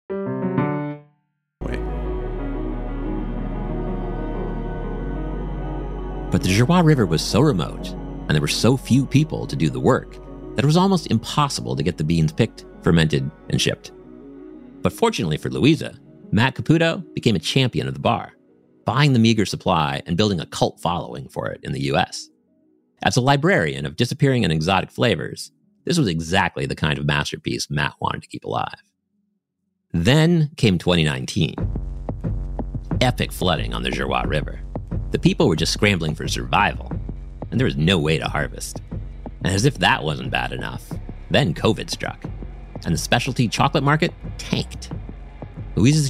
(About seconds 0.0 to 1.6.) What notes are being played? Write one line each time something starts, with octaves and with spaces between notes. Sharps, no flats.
G3
C3
F#3
D3